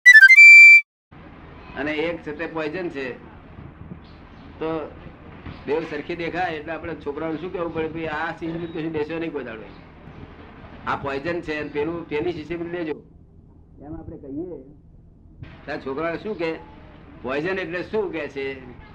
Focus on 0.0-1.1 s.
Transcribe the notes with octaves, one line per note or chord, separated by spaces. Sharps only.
B6
A6
G6
C7
D7